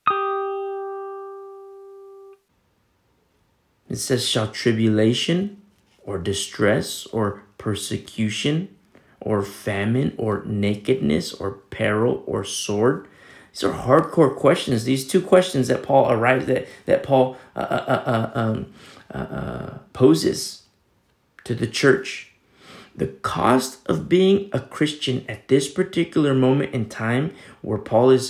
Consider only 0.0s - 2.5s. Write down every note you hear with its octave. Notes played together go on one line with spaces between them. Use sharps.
G4 D#6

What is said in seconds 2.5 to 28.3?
It says, shall tribulation or distress or persecution or famine or nakedness or peril or sword? These are hardcore questions. These two questions that Paul arrives that that Paul uh, uh, uh, um, uh, poses to the church. The cost of being a Christian at this particular moment in time, where Paul is